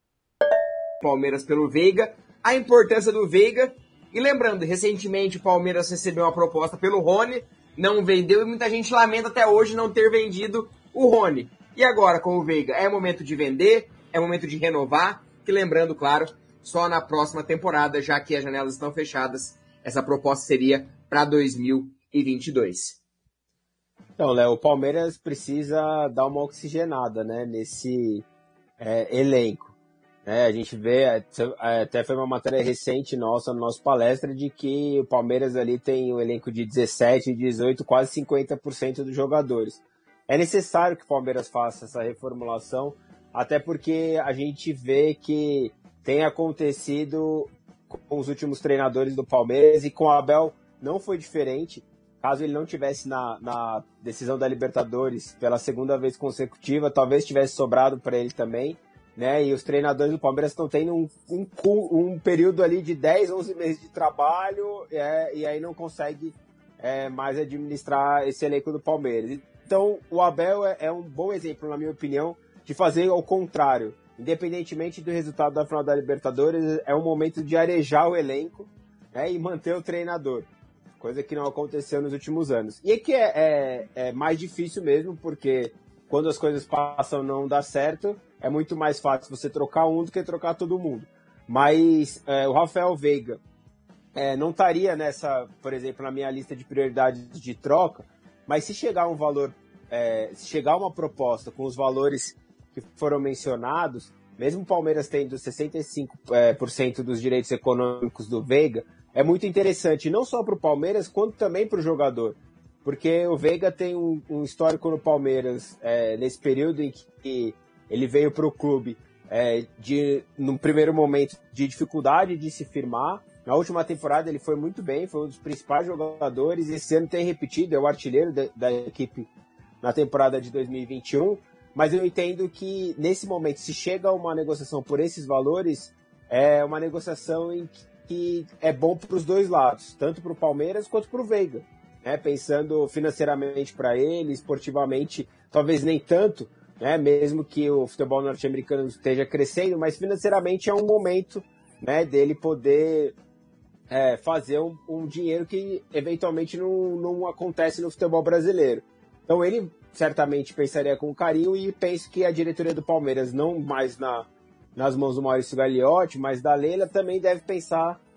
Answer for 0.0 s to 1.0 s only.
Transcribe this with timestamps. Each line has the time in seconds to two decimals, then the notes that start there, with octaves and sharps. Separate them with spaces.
0.41 D5
0.51 E5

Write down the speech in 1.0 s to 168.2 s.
Palmeiras pelo Veiga, a importância do Veiga. E lembrando, recentemente o Palmeiras recebeu uma proposta pelo Rony, não vendeu e muita gente lamenta até hoje não ter vendido o Rony. E agora com o Veiga, é momento de vender, é momento de renovar, que lembrando, claro, só na próxima temporada, já que as janelas estão fechadas, essa proposta seria para 2022. Então, Léo, o Palmeiras precisa dar uma oxigenada, né, nesse é, elenco. É, a gente vê, é, até foi uma matéria recente nossa, no nosso palestra, de que o Palmeiras ali tem um elenco de 17, 18, quase 50% dos jogadores. É necessário que o Palmeiras faça essa reformulação, até porque a gente vê que tem acontecido com os últimos treinadores do Palmeiras e com o Abel não foi diferente. Caso ele não tivesse na, na decisão da Libertadores pela segunda vez consecutiva, talvez tivesse sobrado para ele também. Né? E os treinadores do Palmeiras estão tendo um, um, um, período ali de 10, 11 meses de trabalho é, e aí não consegue é, mais administrar esse elenco do Palmeiras. Então, o Abel é, é um bom exemplo, na minha opinião, de fazer ao contrário independentemente do resultado da final da Libertadores, é um momento de arejar o elenco né, e manter o treinador. Coisa que não aconteceu nos últimos anos. E aqui é, é, é mais difícil mesmo, porque quando as coisas passam não dá certo, é muito mais fácil você trocar um do que trocar todo mundo. Mas é, o Rafael Veiga é, não estaria nessa, por exemplo, na minha lista de prioridades de troca, mas se chegar um valor, é, se chegar uma proposta com os valores que foram mencionados, mesmo o Palmeiras tendo 65% é, dos direitos econômicos do Veiga, é muito interessante, não só para o Palmeiras, quanto também para o jogador. Porque o Veiga tem um, um histórico no Palmeiras, é, nesse período em que ele veio para o clube, é, de, num primeiro momento, de dificuldade de se firmar. Na última temporada ele foi muito bem, foi um dos principais jogadores. Esse ano tem repetido, é o artilheiro da, da equipe na temporada de 2021. Mas eu entendo que nesse momento, se chega a uma negociação por esses valores, é uma negociação em que é bom para os dois lados, tanto para o Palmeiras quanto para o Veiga. Né? Pensando financeiramente para ele, esportivamente, talvez nem tanto, né? mesmo que o futebol norte-americano esteja crescendo, mas financeiramente é um momento né, dele poder é, fazer um, um, dinheiro que eventualmente não, não acontece no futebol brasileiro. Então ele certamente pensaria com carinho e penso que a diretoria do Palmeiras, não mais na, nas mãos do Maurício Gagliotti, mas da Leila, também deve pensar